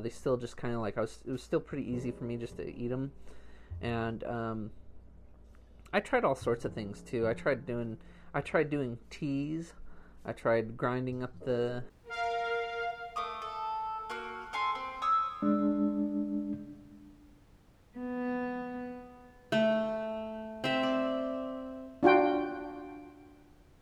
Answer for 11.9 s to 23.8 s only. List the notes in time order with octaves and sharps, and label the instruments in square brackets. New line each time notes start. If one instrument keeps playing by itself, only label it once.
[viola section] A#4 [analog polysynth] F5
[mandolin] A3 D6 D#6
A4
A#3 F#4 F6
A4 F5 G#5 C6
C4
C#5 D#6 E6
[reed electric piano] G#3 D4
[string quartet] B3
[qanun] A3
C4 E5
D5
[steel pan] D4 F4 F#4 G5